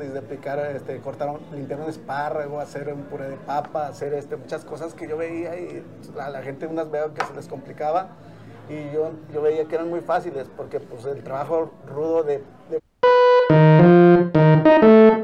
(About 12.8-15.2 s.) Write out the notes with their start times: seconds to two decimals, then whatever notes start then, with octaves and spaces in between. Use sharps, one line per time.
13.03 B4
13.50 D#3
13.79 F3
14.35 D#3
14.65 D#4
14.82 A3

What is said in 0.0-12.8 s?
Desde picar, este, cortar, limpiar un espárrago, hacer un puré de papa, hacer este, muchas cosas que yo veía y a la gente unas veo que se les complicaba y yo, yo veía que eran muy fáciles porque pues el trabajo rudo de, de